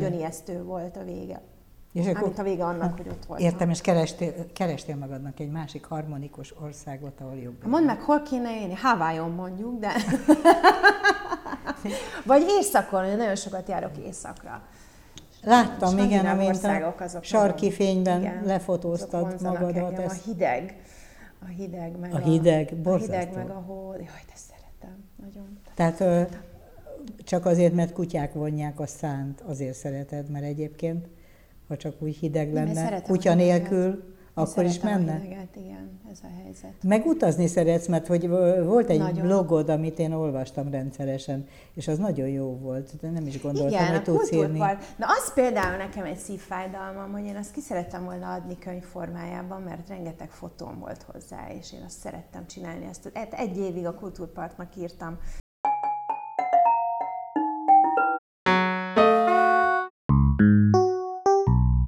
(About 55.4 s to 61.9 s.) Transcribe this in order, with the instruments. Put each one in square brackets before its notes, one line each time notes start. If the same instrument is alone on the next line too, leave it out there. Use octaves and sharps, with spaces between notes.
[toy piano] G#5
G#5
A5
F#5
F5
A#5
F#5
D#4
G5
E4
B4
[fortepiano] F#3
[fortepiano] A3 D#5 [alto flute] F5
[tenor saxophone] F#4
[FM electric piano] C#2
G#2
F#4
G4
B1